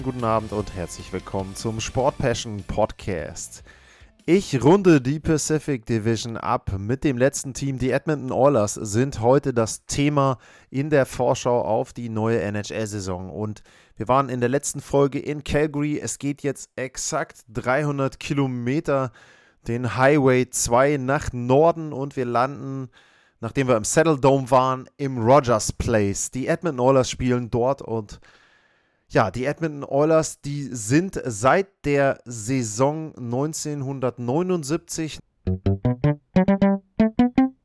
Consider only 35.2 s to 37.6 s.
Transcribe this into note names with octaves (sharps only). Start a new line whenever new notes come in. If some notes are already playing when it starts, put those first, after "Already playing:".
F#2
G2
B2
D3
F#3
G3
G3
A3
B3
C4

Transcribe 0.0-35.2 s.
guten Abend und herzlich willkommen zum Sport Passion Podcast. Ich runde die Pacific Division ab mit dem letzten Team. Die Edmonton Oilers sind heute das Thema in der Vorschau auf die neue NHL-Saison. Und wir waren in der letzten Folge in Calgary. Es geht jetzt exakt 300 Kilometer den Highway 2 nach Norden und wir landen, nachdem wir im Saddle Dome waren, im Rogers Place. Die Edmonton Oilers spielen dort und ja, die Edmonton Oilers, die sind seit der Saison 1979,